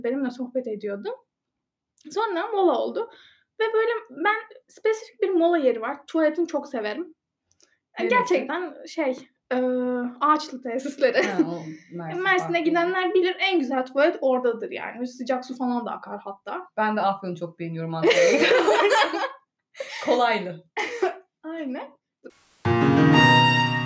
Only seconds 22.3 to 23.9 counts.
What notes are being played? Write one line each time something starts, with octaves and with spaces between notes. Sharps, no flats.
A#2
C#3
D#3
B2 A#5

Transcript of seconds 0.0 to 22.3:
benimle sohbet ediyordu. Sonra mola oldu. Ve böyle ben spesifik bir mola yeri var. Tuvaletini çok severim. Neresi? Gerçekten şey e, ağaçlı tesisleri. Ha, o Mersin Mersin'e gidenler bilir en güzel tuvalet oradadır yani. Sıcak su falan da akar hatta. Ben de Afyon'u çok beğeniyorum Antalya'yı. Kolaylı. Aynen. Bu